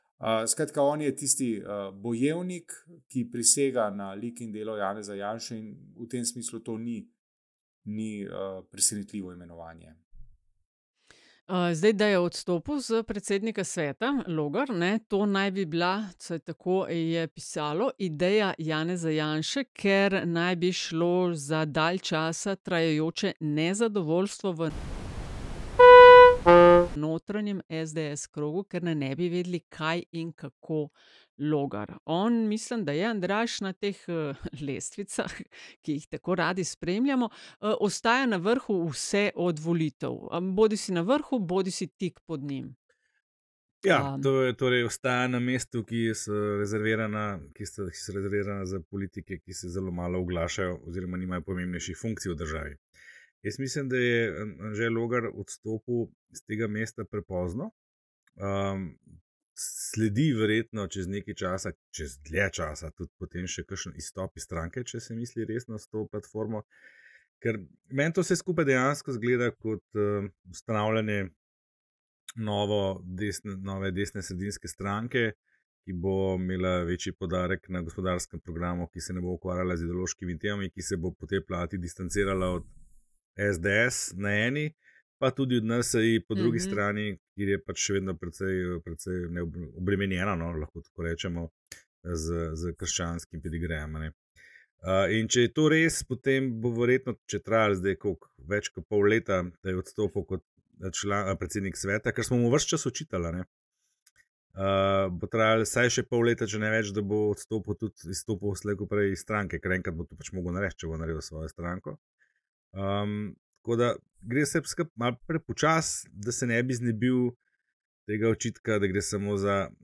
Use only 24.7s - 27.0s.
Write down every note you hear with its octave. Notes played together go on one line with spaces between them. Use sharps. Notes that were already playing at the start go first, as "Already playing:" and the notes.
B4
F3